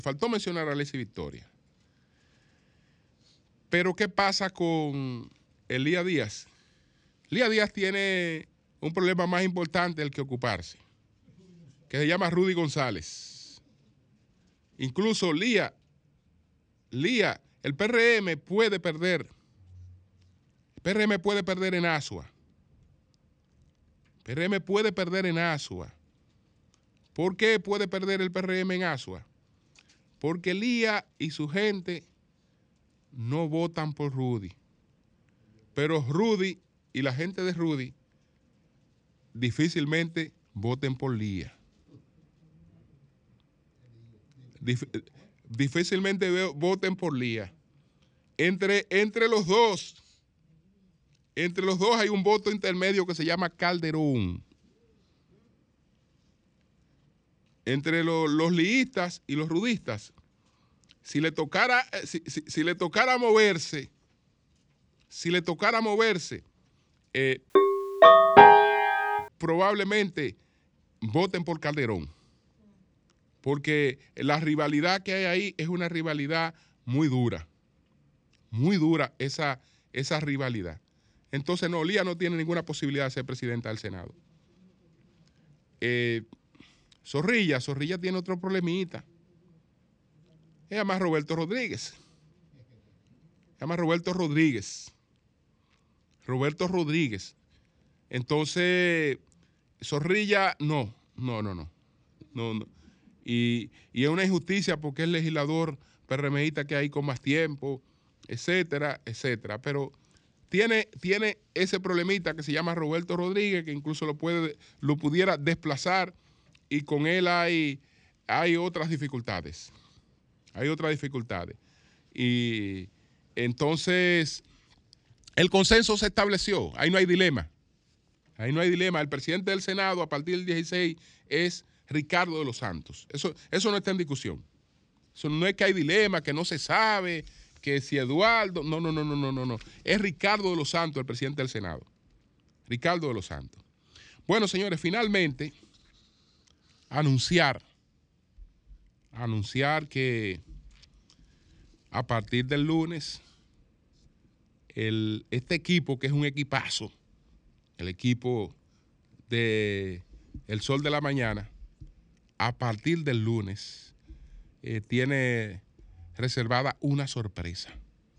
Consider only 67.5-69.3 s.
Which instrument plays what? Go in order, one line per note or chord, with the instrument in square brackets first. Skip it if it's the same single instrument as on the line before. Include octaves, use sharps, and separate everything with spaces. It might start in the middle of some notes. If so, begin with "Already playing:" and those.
[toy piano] G4
E5 C#6 D#6
[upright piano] G#4 G5 A#5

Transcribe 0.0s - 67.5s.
faltó mencionar a Alexi Victoria. Pero ¿qué pasa con Elías Díaz? Elías Díaz tiene un problema más importante del que ocuparse, que se llama Rudy González. Incluso Lía, Lía, el PRM puede perder PRM puede perder en Asua. PRM puede perder en Asua. ¿Por qué puede perder el PRM en Asua? Porque Lía y su gente no votan por Rudy. Pero Rudy y la gente de Rudy difícilmente voten por Lía. difícilmente voten por Lía. Entre, entre los dos entre los dos hay un voto intermedio que se llama Calderón. Entre los liistas y los rudistas, si le tocara, eh, si, le tocara moverse, si le tocara moverse, eh,